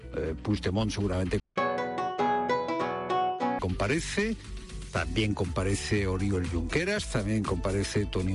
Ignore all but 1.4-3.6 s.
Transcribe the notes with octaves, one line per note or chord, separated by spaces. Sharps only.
E2 B2 F#3 B3 C#5
B4
F#4
E2 B2 F#3 B3 G#4
B4
E4
E2 B2 F#3 B3 F#4
F#4
B2 F#3 B3 C#4